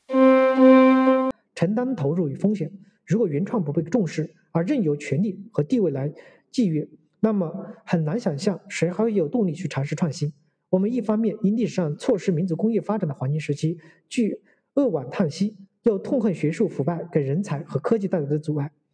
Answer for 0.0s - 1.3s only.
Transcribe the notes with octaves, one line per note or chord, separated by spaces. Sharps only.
C4
C4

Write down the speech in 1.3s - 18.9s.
承担投入与风险。如果原创不被重视，而任由权力和地位来僭越。”那么很难想象谁还会有动力去尝试创新。我们一方面因历史上错失民族工业发展的黄金时期，具扼腕叹息，又痛恨学术腐败给人才和科技带来的阻碍；